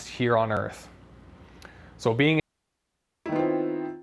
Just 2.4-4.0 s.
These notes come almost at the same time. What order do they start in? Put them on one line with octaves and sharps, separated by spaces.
E4 D#3 B3 F4 C4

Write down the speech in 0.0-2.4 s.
here on Earth. So being